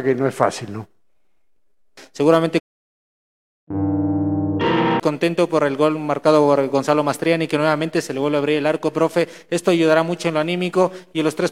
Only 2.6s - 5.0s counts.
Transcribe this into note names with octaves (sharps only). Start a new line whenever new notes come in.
G2 D#3
G2 C3 E3 F3 A#3 A#4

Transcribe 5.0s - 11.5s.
contento por el gol marcado por Gonzalo Mastriani, que nuevamente se le vuelve a abrir el arco, profe. Esto ayudará mucho en lo anímico y los tres